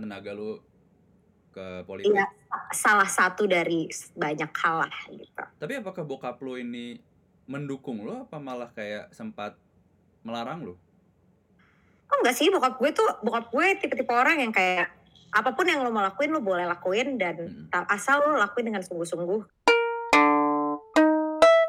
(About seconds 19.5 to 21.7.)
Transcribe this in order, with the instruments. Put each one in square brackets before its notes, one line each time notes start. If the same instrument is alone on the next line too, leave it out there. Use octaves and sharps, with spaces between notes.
[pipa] A#4
D3
D#4
E5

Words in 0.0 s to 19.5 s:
tenaga lu ke politik. Iya, salah satu dari banyak hal lah gitu. Tapi apakah bokap lu ini mendukung lu apa malah kayak sempat melarang lu? Oh enggak sih, bokap gue tuh, bokap gue tipe-tipe orang yang kayak apa pun yang lo mau lakuin lo boleh lakuin dan Hmm. asal lo lakuin dengan sungguh-sungguh